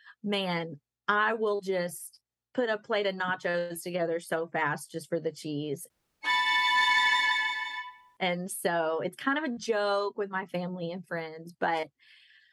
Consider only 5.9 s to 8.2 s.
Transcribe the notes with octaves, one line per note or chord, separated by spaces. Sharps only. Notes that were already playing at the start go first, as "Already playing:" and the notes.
A5 B5 A6 C#7